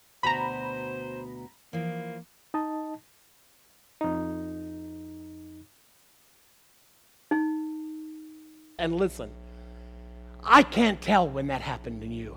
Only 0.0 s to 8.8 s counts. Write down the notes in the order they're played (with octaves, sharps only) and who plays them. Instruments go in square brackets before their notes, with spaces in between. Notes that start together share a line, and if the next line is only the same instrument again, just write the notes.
[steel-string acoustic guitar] D2 B2 B3 [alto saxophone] C5 [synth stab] A#5 B5
[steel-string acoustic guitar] E3 F3 [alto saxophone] A#3
[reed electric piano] D#4 D#5 A5
F2 D#4
[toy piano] D#4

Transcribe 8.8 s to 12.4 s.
And listen, I can't tell when that happened in you.